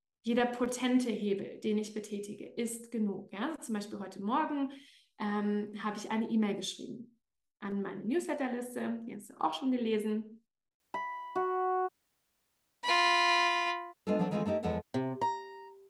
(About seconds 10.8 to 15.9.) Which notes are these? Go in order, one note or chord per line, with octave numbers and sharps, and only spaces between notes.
B5
F#4
F4 B5
G#3 B3 D4 F4 A4
F3 F#3 B3 C4 D4
D#3 E3 G#3 A3 C4 F4
A3 A#3 D#4 G4
E2 F3 G#3 A4 F#5
C3
A#5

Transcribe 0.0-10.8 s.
Jeder potente Hebel, den ich betätige, ist genug. Ja? Zum Beispiel heute Morgen ähm, habe ich eine E-Mail geschrieben an meine Newsletterliste, die hast du auch schon gelesen.